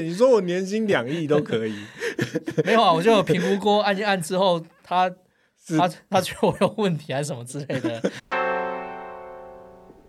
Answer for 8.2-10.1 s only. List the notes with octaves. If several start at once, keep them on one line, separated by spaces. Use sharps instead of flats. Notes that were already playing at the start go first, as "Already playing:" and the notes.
C3 F#3 C4 A4 C5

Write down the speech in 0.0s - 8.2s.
你说我年薪两亿都可以，没有啊，我就有评估过，按一按之后，他是他他觉得我有问题还是什么之类的，